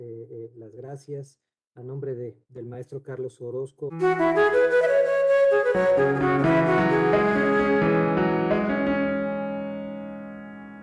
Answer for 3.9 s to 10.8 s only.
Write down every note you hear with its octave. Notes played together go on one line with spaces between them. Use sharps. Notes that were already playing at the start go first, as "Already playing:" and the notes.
Already playing: E3
F#4
E4
G#4
B4
B4
E5
C#5
C#5
C#5
G#4
B4
F#3 C#5
C#3 G#4
G#4
C#3 F#4
C#4
E3 E4
F#4
F#3
G#4
G#3
C#4
C#4
E3
F#3
G#3
C#4
C#4